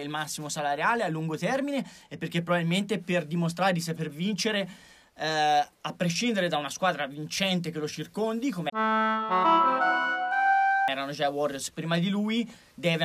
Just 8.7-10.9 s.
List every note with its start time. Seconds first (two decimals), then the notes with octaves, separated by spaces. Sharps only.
8.75 A3
9.30 F#3
9.45 E4
9.64 C4
9.81 F#5
10.32 G5